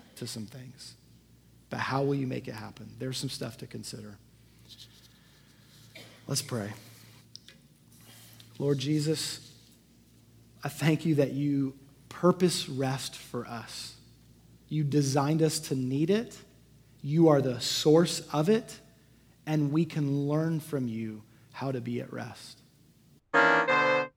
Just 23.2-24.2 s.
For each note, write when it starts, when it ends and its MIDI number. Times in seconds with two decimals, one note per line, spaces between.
23.34 23.62 51
23.34 23.62 52
23.34 23.62 58
23.34 23.62 61
23.34 23.62 62
23.68 24.02 47
23.68 24.02 50
23.68 24.02 72